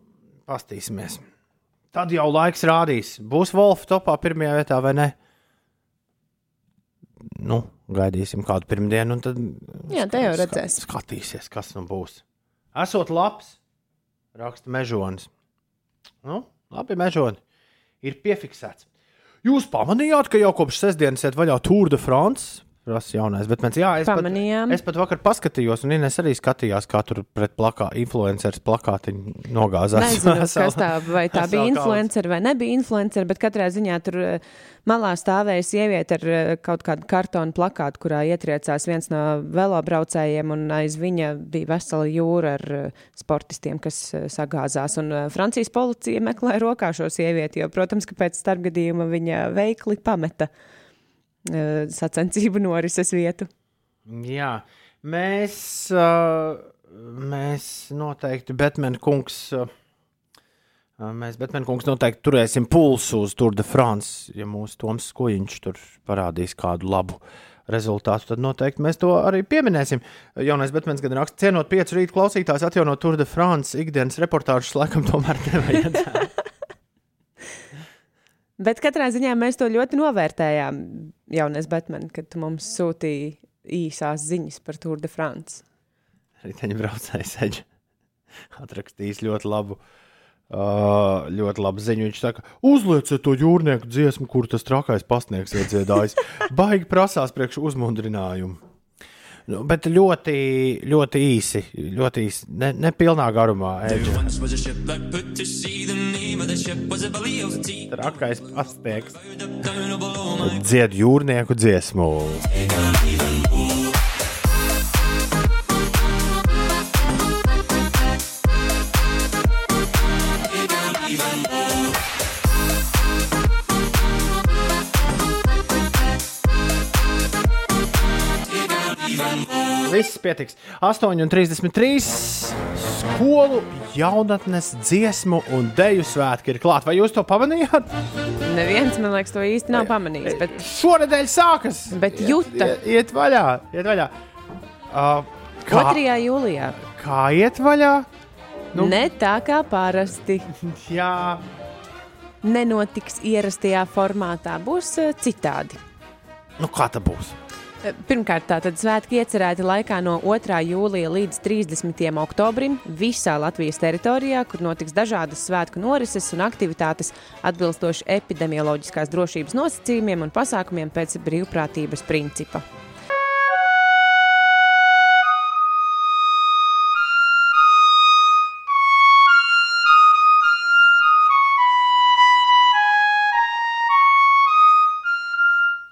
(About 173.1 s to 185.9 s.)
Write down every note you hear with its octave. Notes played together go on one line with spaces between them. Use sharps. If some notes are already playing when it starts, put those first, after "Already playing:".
Already playing: C#5
F#5
D#6
D#6
F6
D#6
C#6
F6
D#6
D#6
F6
D#6
C#6
B5
B5
B5
G#5
A#5
C#6
D#6
F6
F6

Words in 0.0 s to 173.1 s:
pastīsimies. Tad jau laiks rādīs. Būs Wolfa topā pirmajā vietā vai ne? Nu, gaidīsim kādu pirmdienu, un tad Jā, te jau redzēs. Skatīsies, kas nu būs. Esot labs, raksta mežonis. Nu, labi, mežoni. Ir piefiksēts. Jūs pamanījāt, ka jau kopš sestdienas iet vaļā Tour de France? Prasa jaunais, bet mēs, jā, es Pamanījām. pat, es pat vakar paskatījos, un Inês arī skatījās, kā tur pret plakā, influenceris plakātiņu nogāzās. Nezinu, kas tā, vai tā bija influencer vai nebija influencer, bet katrā ziņā tur eh, malā stāvēja sieviete ar eh, kaut kādu kartonu plakātu, kurā ietriecās viens no velobraucējiem, un aiz viņa bija vesela jūra ar eh, sportistiem, kas sagāzās. Un Francijas policija meklē rokā šo sievieti, jo, protams, ka pēc starpgadījuma viņa veikli pameta sacensību norises vietu. Jā, mēs, mēs noteikti, Batman kungs, mēs Batman kungs noteikti turēsim pulsu uz Tour de France. Ja mūsu Toms Skujiņš tur parādīs kādu labu rezultātu, tad noteikti mēs to arī pieminēsim. Jaunais Batmans gan raksta, cienot piecu rītu klausītājs, atjaunot Tour de France ikdienas reportāžus, laikam tomēr nevajag. Bet katrā ziņā mēs to ļoti novērtējām, jaunais Batman, kad tu mums sūtīji īsās ziņas par Tour de France. Riteņbraucējs Eģis atrakstījis ļoti labu. Uh, ļoti labi ziņu. Viņš saka, uzlieciet to jūrnieku dziesmu, kur tas trakais pasniegs iedziedājis. Baigi prasās priekš uzmundrinājumu. Nu, bet ļoti, ļoti īsi, ļoti īsi, ne, ne pilnā garumā. Trakais pasniegs. Dzied jūrnieku dziesmu. Viss pietiks. 8,33. Skolu jaunatnes dziesmu un deju svētki ir klāti. Vai jūs to pamanījāt? Neviens, man liekas, to īsti nav pamanījis. Bet, Šonadēļ sākas. bet jūta Iet, iet vaļā, iet vaļā. Uh, kā, 2. jūlijā. kā iet vaļā? Nu. Ne tā kā parasti. Jā, Nenotiks ierastajā formātā, būs eh, citādi. nu kā tā būs? Pirmkārt, tātad svētki iecerēti laikā no 2. jūlija līdz 30. oktobrim visā Latvijas teritorijā, kur notiks dažādas svētku norises un aktivitātes atbilstoši epidemioloģiskās drošības nosacījumiem un pasākumiem pēc brīvprātības principa.